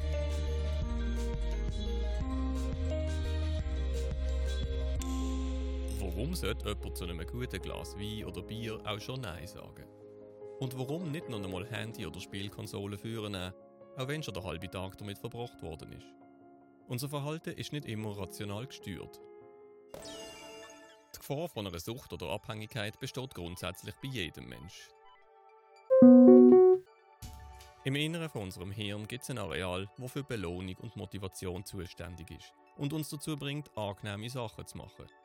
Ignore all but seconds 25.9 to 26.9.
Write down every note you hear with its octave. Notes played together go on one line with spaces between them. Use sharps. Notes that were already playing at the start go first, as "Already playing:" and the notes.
Already playing: C5
B3
F#4
F#4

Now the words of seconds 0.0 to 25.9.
Warum sollte jemand zu einem guten Glas Wein oder Bier auch schon Nein sagen? Und warum nicht noch einmal Handy oder Spielkonsole führen, auch wenn schon der halbe Tag damit verbracht worden ist? Unser Verhalten ist nicht immer rational gesteuert. Die Gefahr von einer Sucht oder Abhängigkeit besteht grundsätzlich bei jedem Mensch.